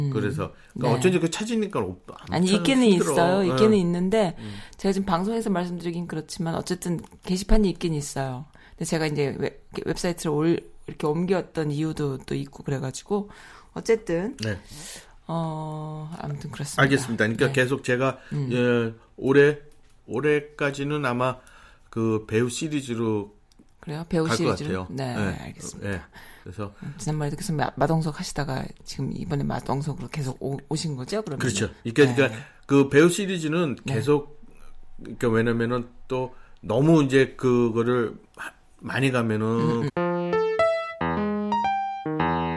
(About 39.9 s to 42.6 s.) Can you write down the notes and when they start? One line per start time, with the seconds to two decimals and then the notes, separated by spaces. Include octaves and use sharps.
39.97 F3
40.33 A4
40.59 E5
41.01 E2
41.17 G#3
41.52 A#5
41.64 G5
42.06 D#3
42.20 E2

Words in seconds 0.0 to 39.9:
그래서 그러니까 네. 어쩐지 그 찾으니까 없. 안 아니 있기는 힘들어. 있어요. 있기는 예. 있는데 제가 지금 방송에서 말씀드리긴 그렇지만 어쨌든 게시판이 있긴 있어요. 근데 제가 이제 웹, 웹사이트를 올, 이렇게 옮겼던 이유도 또 있고 그래가지고 어쨌든 네, 어 아무튼 그렇습니다. 알겠습니다. 그러니까 네. 계속 제가 예, 올해 올해까지는 아마 그 배우 시리즈로 그래요 배우 같아요. 네, 예, 알겠습니다. 예. 그래서 지난번에도 계속 마, 마동석 하시다가 지금 이번에 마동석으로 계속 오, 신 거죠? 그러면 그렇죠. 그러니까, 그러니까 네. 그 배우 시리즈는 계속 그러니까 왜냐면은 또 너무 이제 그거를 하- 많이 가면은